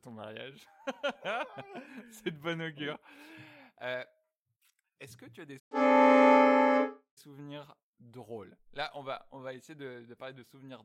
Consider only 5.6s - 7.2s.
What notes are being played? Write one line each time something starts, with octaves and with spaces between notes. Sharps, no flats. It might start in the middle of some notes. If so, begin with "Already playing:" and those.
C4 D4 G#4 A4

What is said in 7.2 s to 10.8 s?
souvenirs drôles? Là, on va, on va essayer de, de, parler de souvenirs